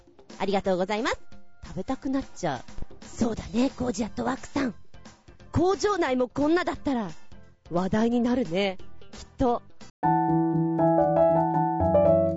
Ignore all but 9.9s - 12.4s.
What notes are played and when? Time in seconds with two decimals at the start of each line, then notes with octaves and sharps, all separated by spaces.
10.03 E3 F#5 A5
10.28 E3
10.53 E3
10.79 E3 E5 G#5
10.98 D5 F#5
11.04 E3
11.16 E5 G#5
11.29 E3
11.35 F#5 A5
11.54 E3 F#5 A5
11.80 F#2 E5 G#5
11.94 D5
12.05 E3 C#5 E5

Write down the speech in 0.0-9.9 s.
ありがとうございます。食べたくなっちゃう。そうだね、コージアットワークさん。工場内もこんなだったら、話題になるね。きっと、